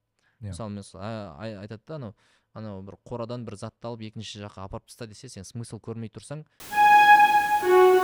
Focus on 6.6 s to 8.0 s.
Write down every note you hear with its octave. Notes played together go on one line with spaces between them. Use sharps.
G#5
F#4